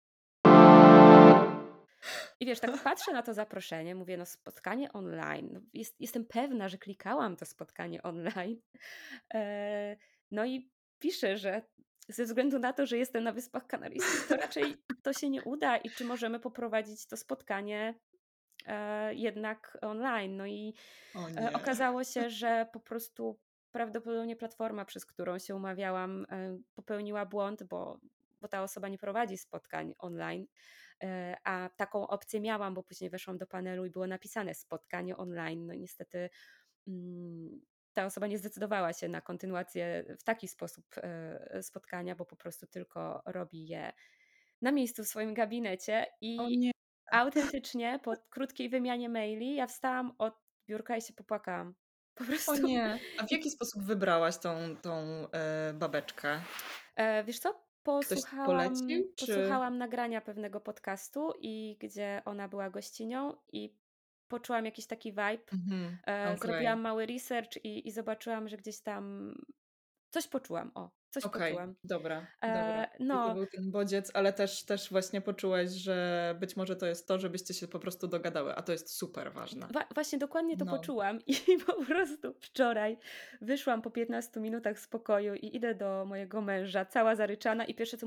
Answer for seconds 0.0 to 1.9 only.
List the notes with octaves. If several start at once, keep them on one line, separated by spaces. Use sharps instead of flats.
D3 F3 G3 A3